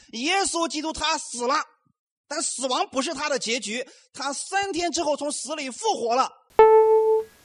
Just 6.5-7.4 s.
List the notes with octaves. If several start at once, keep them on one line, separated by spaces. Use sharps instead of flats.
A4